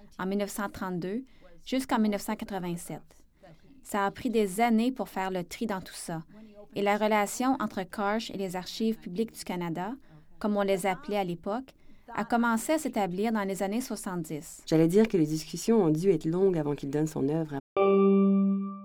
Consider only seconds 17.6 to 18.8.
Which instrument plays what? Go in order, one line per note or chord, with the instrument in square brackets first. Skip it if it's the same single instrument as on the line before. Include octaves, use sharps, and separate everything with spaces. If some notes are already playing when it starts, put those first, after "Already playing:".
[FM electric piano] G3 D6